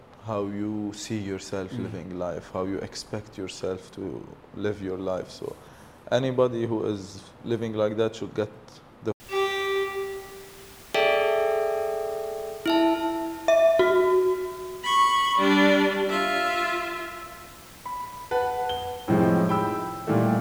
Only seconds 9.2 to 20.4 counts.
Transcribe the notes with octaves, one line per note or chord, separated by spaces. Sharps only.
G4
G#4 A4 D5 E5 G5
E4 E5 A5
E5
F#4
B5 C#6
G3 D4
F4 E5
B5
B4 F#5 A5
G7
A2 C3 D#3 F3 G#3
G5 B5 E6
A#2 D#3 E3 G3 A3